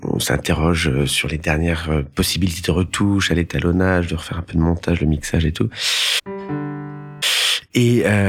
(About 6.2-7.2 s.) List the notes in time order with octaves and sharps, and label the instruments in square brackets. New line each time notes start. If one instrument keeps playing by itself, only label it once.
[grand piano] G3
D3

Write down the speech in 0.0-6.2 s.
on, s'interroge sur les dernières possibilités de retouche à l'étalonnage de refaire un peu de montage le mixage et tout.